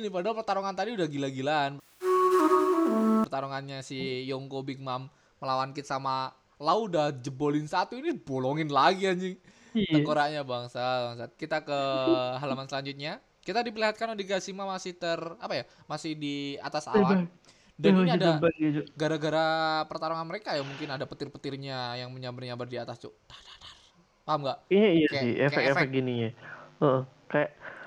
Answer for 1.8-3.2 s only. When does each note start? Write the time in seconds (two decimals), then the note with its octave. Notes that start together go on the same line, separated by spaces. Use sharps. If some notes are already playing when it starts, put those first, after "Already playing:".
2.02 F#4
2.31 F#4
2.40 D#4
2.49 F#4
2.59 F#4
2.73 E4
2.87 A3